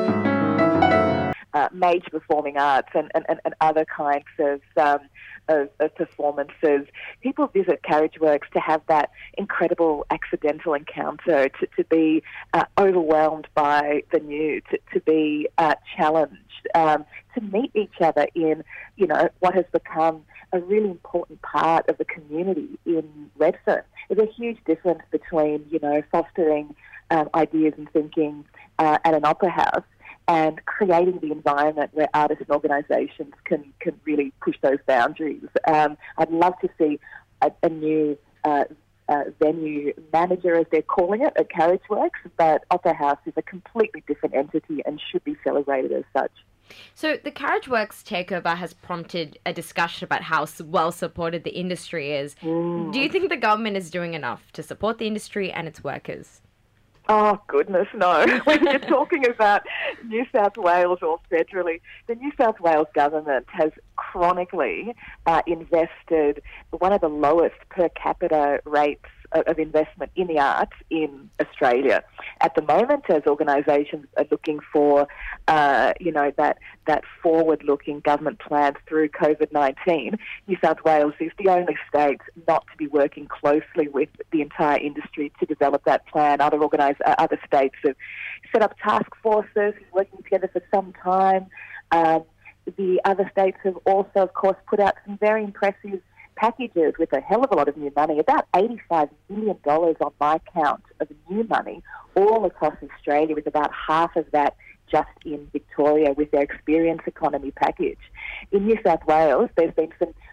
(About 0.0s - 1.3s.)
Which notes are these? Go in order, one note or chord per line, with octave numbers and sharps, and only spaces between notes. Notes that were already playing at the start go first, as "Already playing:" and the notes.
Already playing: F#3 A3 E5
G#2
C#4
D#3
E3 E5
F#2
F#5
A3 E5
C#3